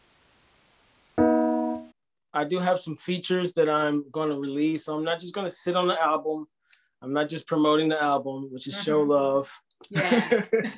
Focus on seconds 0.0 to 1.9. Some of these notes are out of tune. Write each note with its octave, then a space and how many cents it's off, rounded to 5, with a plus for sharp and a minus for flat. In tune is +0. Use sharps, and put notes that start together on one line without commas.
B3 -35 D#4 +30